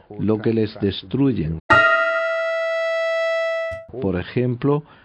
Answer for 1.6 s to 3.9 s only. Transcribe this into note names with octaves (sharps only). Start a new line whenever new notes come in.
E5 D#6 F6 A#6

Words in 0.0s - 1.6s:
lo que les destruyen.